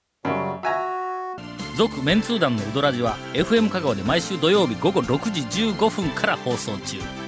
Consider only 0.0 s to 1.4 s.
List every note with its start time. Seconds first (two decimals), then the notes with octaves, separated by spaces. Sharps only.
0.25 F#2 C#3 F#3 G3
0.63 F#4 E5 G#5 A#5